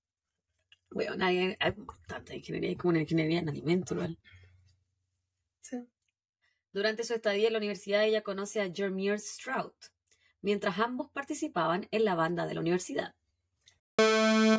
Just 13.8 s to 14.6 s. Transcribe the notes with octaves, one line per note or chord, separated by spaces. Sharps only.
A3